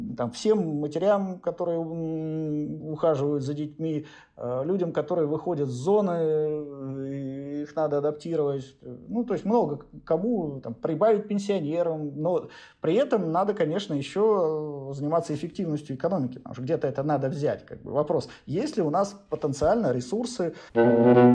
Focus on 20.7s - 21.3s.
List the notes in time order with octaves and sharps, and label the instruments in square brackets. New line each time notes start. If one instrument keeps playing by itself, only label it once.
[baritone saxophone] A#2
B2
A#2
B2
B2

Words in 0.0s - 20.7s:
там, всем матерям, которые ухаживают за детьми, э, людям, которые выходят с зоны, э, их надо адаптировать. Ну, то есть много кому там, прибавить пенсионерам, но при этом надо, конечно, еще заниматься эффективностью экономики, потому что где-то это надо взять. Как бы. Вопрос, есть ли у нас потенциально ресурсы